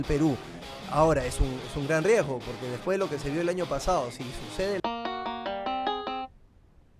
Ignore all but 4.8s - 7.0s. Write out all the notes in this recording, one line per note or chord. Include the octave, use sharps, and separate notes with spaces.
A#3
F#4
A#3
G3
C4
G#4
C4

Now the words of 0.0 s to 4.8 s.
el Perú. Ahora, es un, gran riesgo, porque después de lo que se vio el año pasado, si sucede